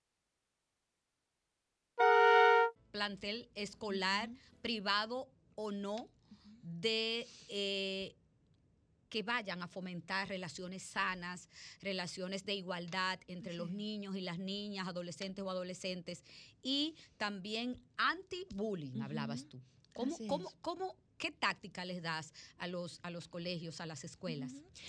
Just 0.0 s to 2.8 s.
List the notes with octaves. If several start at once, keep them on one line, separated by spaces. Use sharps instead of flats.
G#4 A#4 F#5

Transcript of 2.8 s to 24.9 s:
plantel escolar, privado o no, de eh, que vayan a fomentar relaciones sanas, relaciones de igualdad entre los niños y las niñas, adolescentes o adolescentes, y también anti-bullying, hablabas tú. ¿Cómo, cómo, cómo, ¿Qué táctica les das a los, a los colegios, a las escuelas?